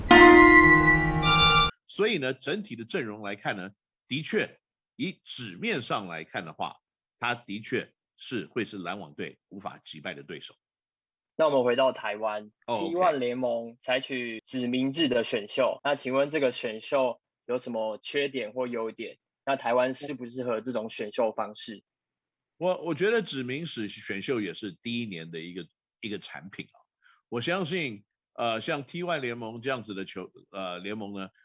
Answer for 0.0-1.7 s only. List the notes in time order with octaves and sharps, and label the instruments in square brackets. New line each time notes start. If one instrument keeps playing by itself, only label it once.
[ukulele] D#4 F4 [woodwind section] C6 [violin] B6
[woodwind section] D#3 E3
[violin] D6 F6